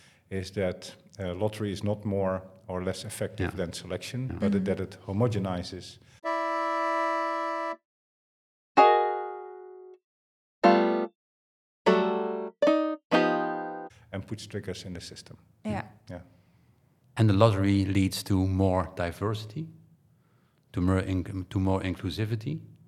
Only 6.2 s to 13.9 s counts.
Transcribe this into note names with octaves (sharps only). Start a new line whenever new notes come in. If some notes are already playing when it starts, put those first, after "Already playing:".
E4 D5 E5
F#4 G#4 A#4 D#5
G3 A3 B3 F4
F#3 G3 A3 F#4 A4
D#4 D5
F3 B3 D#4 F4 G4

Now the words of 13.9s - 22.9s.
and puts triggers in the system. Yeah. Yeah. And the lottery leads to more diversity, to more, to more inclusivity.